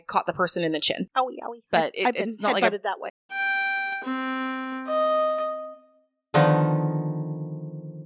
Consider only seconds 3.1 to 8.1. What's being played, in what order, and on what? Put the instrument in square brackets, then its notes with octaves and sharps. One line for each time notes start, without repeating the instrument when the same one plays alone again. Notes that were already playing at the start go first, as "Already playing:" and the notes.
[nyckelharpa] G5
C4
D#5
[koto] D3 D#3 F3 B3 D#4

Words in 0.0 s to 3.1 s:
caught the person in the chin. Owie, owie. But it- I've been it's not like a- that way.